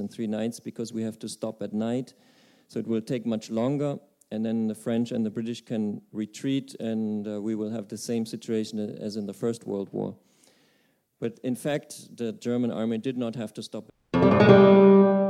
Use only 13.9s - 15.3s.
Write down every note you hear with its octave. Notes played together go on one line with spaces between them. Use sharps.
F2
G3
G#2
G#3
G3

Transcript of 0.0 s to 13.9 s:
and three nights because we have to stop at night. So it will take much longer. And then the French and the British can retreat, and uh, we will have the same situation as in the First World War. But in fact, the German army did not have to stop